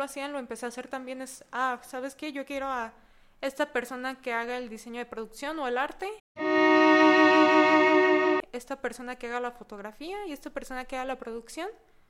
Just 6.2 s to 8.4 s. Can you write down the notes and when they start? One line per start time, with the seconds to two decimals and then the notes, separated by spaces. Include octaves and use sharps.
6.41 D#4 F#4